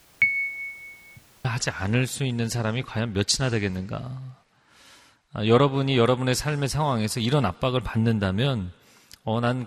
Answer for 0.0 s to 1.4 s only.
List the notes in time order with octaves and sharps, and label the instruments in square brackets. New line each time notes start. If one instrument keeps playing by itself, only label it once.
[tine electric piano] C#7